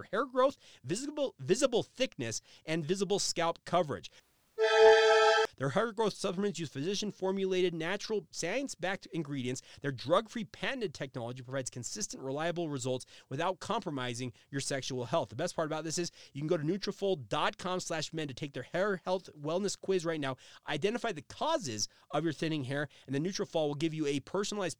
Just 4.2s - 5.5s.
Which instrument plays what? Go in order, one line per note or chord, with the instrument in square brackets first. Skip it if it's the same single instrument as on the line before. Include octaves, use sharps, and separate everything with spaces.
[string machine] A4 E5 G#5 G6 A6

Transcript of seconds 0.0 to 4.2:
hair growth, visible visible thickness, and visible scalp coverage.